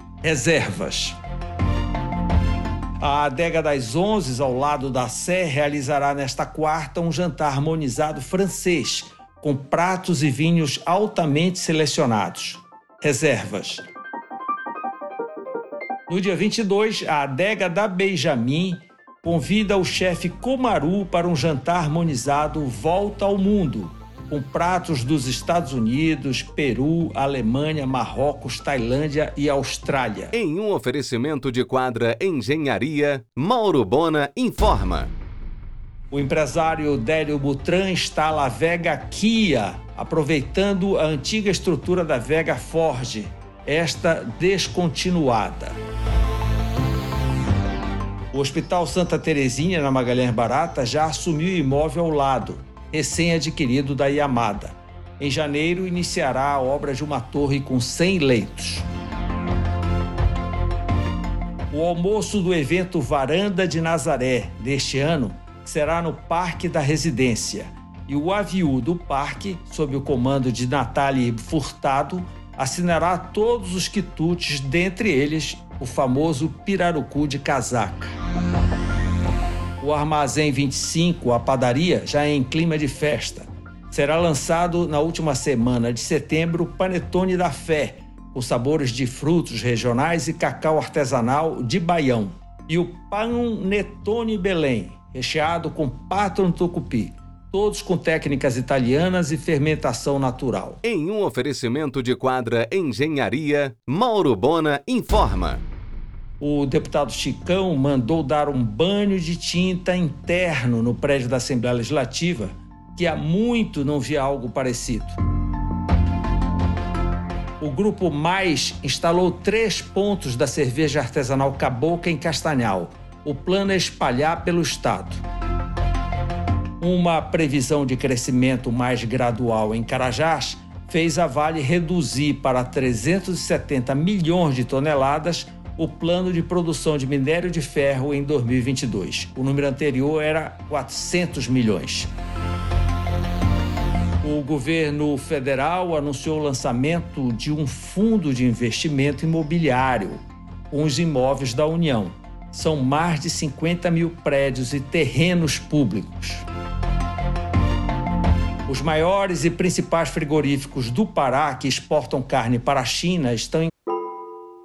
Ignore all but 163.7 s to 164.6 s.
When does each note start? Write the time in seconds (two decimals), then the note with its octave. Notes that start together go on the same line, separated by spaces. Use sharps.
163.87 F4 A4 G5 B5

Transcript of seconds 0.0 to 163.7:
Reservas. A Adega das Onze, ao lado da Sé, realizará nesta quarta um jantar harmonizado francês, com pratos e vinhos altamente selecionados. Reservas. No dia 22, a Adega da Benjamin convida o chefe Comaru para um jantar harmonizado Volta ao Mundo, com pratos dos Estados Unidos, Peru, Alemanha, Marrocos, Tailândia e Austrália. Em um oferecimento de quadra Engenharia, Mauro Bona informa. O empresário Délio Butran instala a Vega Kia, aproveitando a antiga estrutura da Vega Ford, esta descontinuada. O Hospital Santa Terezinha, na Magalhães Barata, já assumiu imóvel ao lado recém-adquirido da Yamada. Em janeiro, iniciará a obra de uma torre com 100 leitos. O almoço do evento Varanda de Nazaré deste ano será no Parque da Residência e o aviu do parque, sob o comando de Natália Furtado, assinará todos os quitutes, dentre eles o famoso pirarucu de casaca. O Armazém 25, a padaria, já é em clima de festa. Será lançado na última semana de setembro o Panetone da Fé, com sabores de frutos regionais e cacau artesanal de Baião. E o Pão Netone Belém, recheado com pato tucupi todos com técnicas italianas e fermentação natural. Em um oferecimento de quadra Engenharia, Mauro Bona informa. O deputado Chicão mandou dar um banho de tinta interno no prédio da Assembleia Legislativa, que há muito não via algo parecido. O Grupo Mais instalou três pontos da cerveja artesanal Cabocla em Castanhal. O plano é espalhar pelo estado. Uma previsão de crescimento mais gradual em Carajás fez a Vale reduzir para 370 milhões de toneladas o plano de produção de minério de ferro em 2022. O número anterior era 400 milhões. O governo federal anunciou o lançamento de um fundo de investimento imobiliário os imóveis da União. São mais de 50 mil prédios e terrenos públicos. Os maiores e principais frigoríficos do Pará que exportam carne para a China estão em